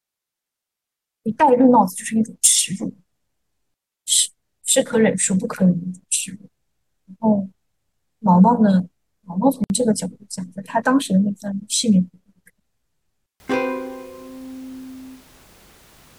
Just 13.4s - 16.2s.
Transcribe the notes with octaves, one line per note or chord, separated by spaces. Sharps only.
C4 F#4 G4 B4 C5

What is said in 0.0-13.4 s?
你戴绿帽子就是一种耻辱，是是可忍孰不可忍的耻辱。然后毛毛呢，毛毛从这个角度讲的，他当时的那份信念。